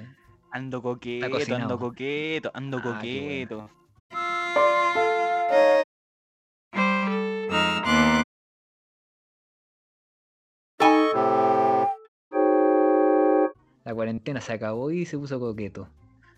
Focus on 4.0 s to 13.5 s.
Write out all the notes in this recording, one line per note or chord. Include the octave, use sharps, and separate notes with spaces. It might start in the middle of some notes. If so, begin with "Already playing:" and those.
F4 E6
D5 C6
A4 F5
D#4 C#5
G3 C5
A4
F2 G#3 D#4 E6 F6
D#2 B3 C6 D6 F#6
D#4 A4 D#5 G#5 C#6
A2 C3 G5
D#4 F#4 G#4 C5 C#5 G5